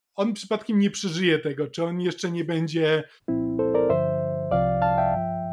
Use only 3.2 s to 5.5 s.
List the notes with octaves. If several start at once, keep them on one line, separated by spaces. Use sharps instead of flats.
C2 A#2 F3 C4 E4
A4 C5
A#4 D5
G2 D3 F3 C5 E5
C2 C3 F3 D5 F5
F5 A5
E5 G5
G2 F3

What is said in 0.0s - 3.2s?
on przypadkiem nie przeżyje tego, czy on jeszcze nie będzie